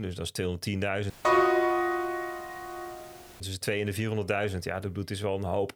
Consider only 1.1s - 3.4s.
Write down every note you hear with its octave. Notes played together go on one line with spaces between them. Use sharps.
F4 F#4 D#5 B5 C#6 D#6